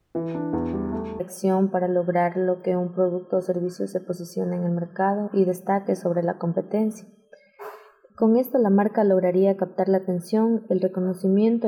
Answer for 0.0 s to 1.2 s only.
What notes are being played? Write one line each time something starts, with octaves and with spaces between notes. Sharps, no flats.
E3
D4
E2
G3
A3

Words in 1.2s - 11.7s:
acción para lograr lo que un producto o servicio se posicione en el mercado y destaque sobre la competencia. Con esto la marca lograría captar la atención, el reconocimiento